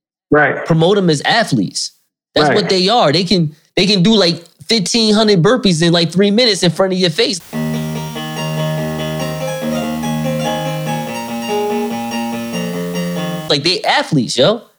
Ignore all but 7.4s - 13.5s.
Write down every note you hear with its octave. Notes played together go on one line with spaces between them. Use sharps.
D#2
A#3
A#3
D#3
D#2 A#5
D#3
D#2
D#3
C4 A#5
C4
G#5
D#2
D#5
F5
D#2
D#2 G#5
C4
F5
D#3 G#5
C4
A#2 G#5
A#2
A#5
A#2
A#5
G#3
A#2
A#2
A#2 A#5
A#2
F2 A#5
F2
F2 A#5
D#3